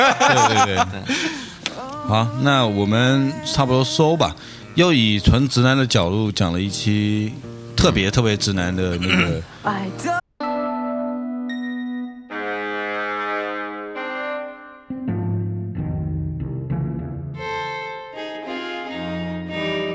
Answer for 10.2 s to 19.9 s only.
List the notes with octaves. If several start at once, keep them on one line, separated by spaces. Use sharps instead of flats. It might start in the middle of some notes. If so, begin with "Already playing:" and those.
B3 D4 E5
A#6
G#2
C4 D4
C4
G#2 F3 A3
F1 B1 D#3
C2
C#2 C#3 E3 A#3
E2
A4 C5
D#4 G#4
C4 F4 G#4
F2 D#4
E3 G3 D#4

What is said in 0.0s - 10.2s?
对对。好，那我们差不多收吧。又以纯直男的角度讲了一期特别特别直男的那个